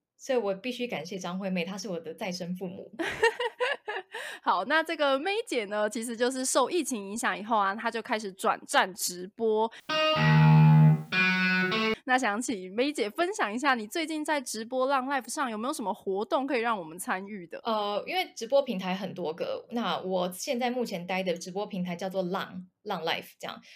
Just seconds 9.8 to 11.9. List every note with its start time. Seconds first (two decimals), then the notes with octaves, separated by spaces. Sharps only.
9.90 D#4
10.16 D#2
11.13 F#3
11.72 A3